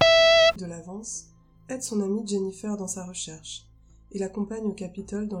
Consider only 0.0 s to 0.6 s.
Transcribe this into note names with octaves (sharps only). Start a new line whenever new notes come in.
E5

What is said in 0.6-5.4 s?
de l'avance, aide son amie Jennifer dans sa recherche et l'accompagne au Capitole dans